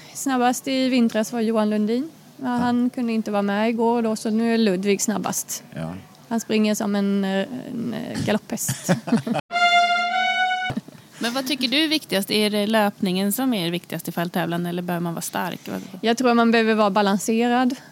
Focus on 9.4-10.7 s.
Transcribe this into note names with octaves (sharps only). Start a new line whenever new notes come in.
F5
F#5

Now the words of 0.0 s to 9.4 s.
snabbast i vintras var Johan Lundin. Ja, Han kunde inte vara med igår då så nu är Ludvig snabbast. Ja. Han springer som en, en eh, galopphäst.